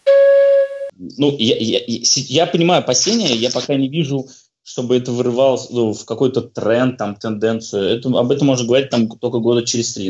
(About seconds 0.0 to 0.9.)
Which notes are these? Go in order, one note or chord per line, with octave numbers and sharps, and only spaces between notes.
C#5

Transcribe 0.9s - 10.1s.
ну, я, я, я- понимаю опасения, я пока не вижу, чтобы это вырывалось ну, в какой-то тренд, там, тенденцию. Это, об этом можно говорить там только года через три.